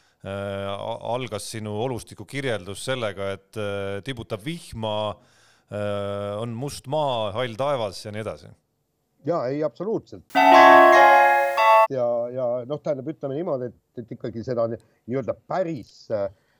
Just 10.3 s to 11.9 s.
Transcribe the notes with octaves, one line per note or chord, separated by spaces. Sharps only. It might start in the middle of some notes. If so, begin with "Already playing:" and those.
C#4 E5 F#5 A5
F4 D#5 E5 C6 C#6 G#6
C#5 F5 G#5 G#6 A#6 C7
E5 A5 C#6